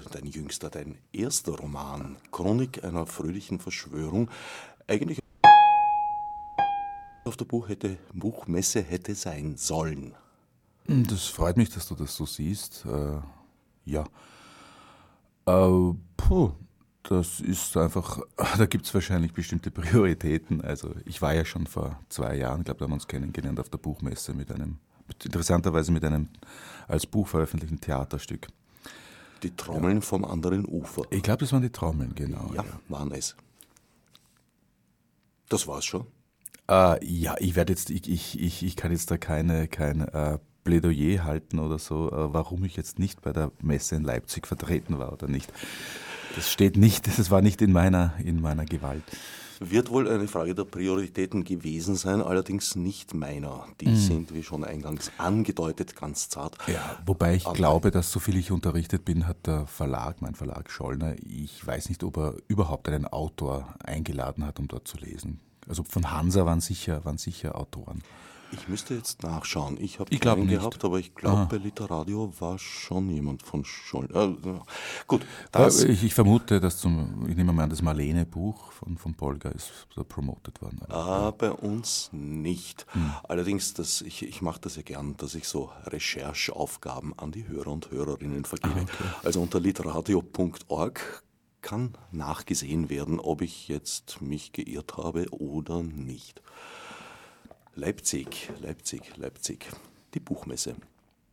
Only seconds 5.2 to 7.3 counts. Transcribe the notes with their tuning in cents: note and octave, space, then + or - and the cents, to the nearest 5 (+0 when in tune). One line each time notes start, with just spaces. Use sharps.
G#5 +5
G#5 -45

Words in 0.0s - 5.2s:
dein jüngster, dein erster Roman, Chronik einer fröhlichen Verschwörung, eigentlich